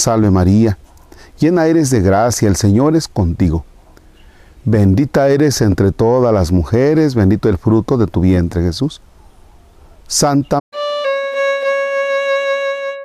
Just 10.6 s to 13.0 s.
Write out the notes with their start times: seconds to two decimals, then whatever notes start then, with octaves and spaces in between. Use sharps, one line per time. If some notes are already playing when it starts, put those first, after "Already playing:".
10.74 D5
11.05 C#5
11.35 C#5
11.64 C#5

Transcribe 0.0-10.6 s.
salve María, llena eres de gracia, el Señor es contigo. Bendita eres entre todas las mujeres, bendito el fruto de tu vientre Jesús. Santa